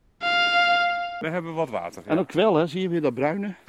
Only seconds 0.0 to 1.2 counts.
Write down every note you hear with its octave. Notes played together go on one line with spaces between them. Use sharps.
F5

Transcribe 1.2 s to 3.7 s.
we hebben wat water. En Ja. ook kwel, hè. zie je weer dat bruine.